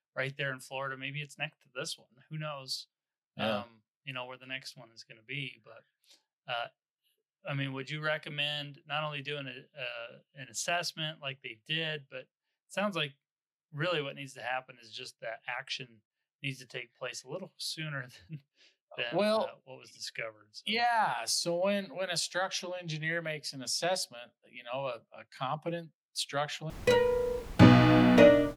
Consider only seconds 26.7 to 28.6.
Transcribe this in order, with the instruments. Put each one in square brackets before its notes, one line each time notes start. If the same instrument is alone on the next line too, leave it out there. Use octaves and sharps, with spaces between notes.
[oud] A#4 B4
[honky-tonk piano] B1 B2 [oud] F3
[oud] D4 A#4 D#5